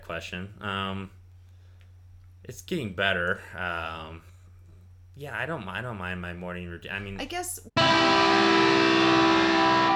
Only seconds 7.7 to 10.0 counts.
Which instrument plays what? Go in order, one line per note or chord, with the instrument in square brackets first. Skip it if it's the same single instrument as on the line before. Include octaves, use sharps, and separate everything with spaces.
[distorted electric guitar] E4 G4